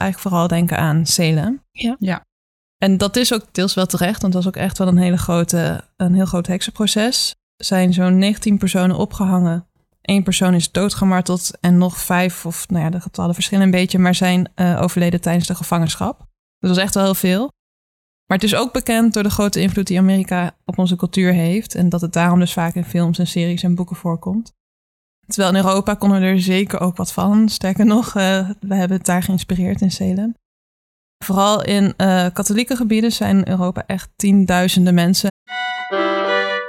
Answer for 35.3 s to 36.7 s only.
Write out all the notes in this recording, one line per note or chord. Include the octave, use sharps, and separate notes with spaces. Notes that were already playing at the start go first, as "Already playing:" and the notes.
F#5 B5
G3 E4 F4
B4 D5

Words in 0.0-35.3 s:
eigenlijk vooral denken aan Salem. Ja. Ja. En dat is ook deels wel terecht, want dat was ook echt wel een, hele grote, een heel groot heksenproces. Er zijn zo'n 19 personen opgehangen. Eén persoon is doodgemarteld en nog vijf, of nou ja, de getallen verschillen een beetje, maar zijn eh, overleden tijdens de gevangenschap. Dus dat is echt wel heel veel. Maar het is ook bekend door de grote invloed die Amerika op onze cultuur heeft. En dat het daarom dus vaak in films en series en boeken voorkomt. Terwijl in Europa konden we er zeker ook wat van. Sterker nog, eh, we hebben het daar geïnspireerd in Salem. Vooral in eh, katholieke gebieden zijn in Europa echt tienduizenden mensen.